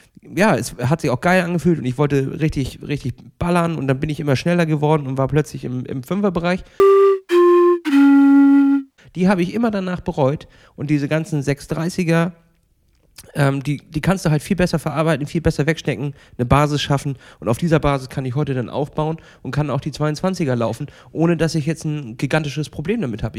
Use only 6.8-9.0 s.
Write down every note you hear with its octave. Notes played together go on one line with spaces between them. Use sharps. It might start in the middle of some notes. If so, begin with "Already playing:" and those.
Already playing: G4
F4
D#4
C#4